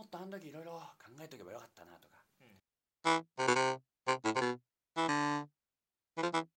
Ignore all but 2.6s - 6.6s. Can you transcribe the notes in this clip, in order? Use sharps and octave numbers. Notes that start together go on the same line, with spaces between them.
E3
C3
B2
C3
C3
A2
C3
B2
E3
D3
E3
F3
E3